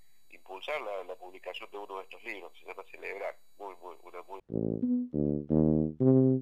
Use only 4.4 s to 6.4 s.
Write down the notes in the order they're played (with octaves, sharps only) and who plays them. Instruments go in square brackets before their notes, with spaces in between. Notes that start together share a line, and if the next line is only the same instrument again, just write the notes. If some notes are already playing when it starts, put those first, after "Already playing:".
[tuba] A1
B3
D2
D#2
C3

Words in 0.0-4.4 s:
impulsar la, publicación de uno de estos libros, se llama Celebrar, muy, muy, una muy